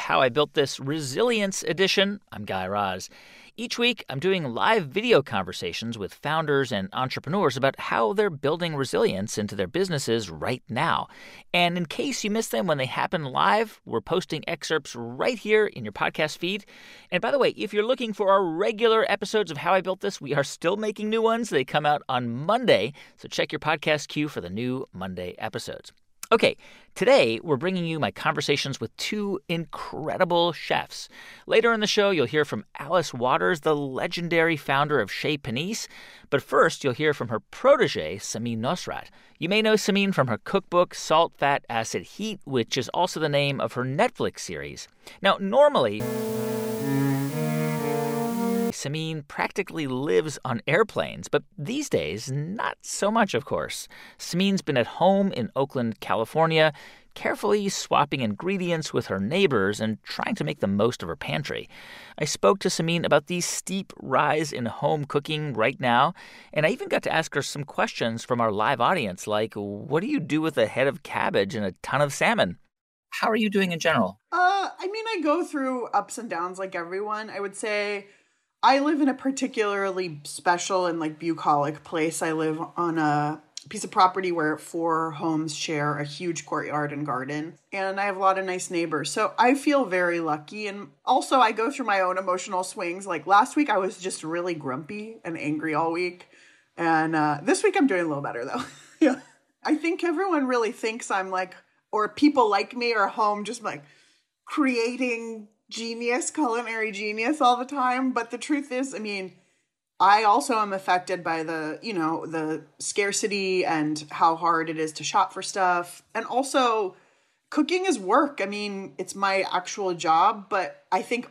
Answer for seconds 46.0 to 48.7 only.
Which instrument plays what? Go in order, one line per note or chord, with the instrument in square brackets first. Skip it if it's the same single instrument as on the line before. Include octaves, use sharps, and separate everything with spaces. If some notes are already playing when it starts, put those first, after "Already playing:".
Already playing: [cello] B2 [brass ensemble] A3
[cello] B2
C#3
[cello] D#3 [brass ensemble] A#3
[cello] D3
G3